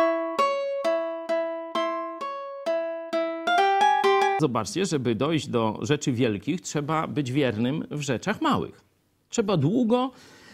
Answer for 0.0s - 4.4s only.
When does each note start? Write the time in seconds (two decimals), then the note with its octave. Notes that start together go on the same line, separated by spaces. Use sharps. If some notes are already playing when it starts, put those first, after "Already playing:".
Already playing: E4 C#6
0.39 C#5
0.84 E4
1.29 E4
1.75 E4 C6
2.21 C#5
2.66 E4
3.13 E4
3.47 F5
3.58 G4 G5
3.81 G#5
4.04 G4 C6
4.21 G#5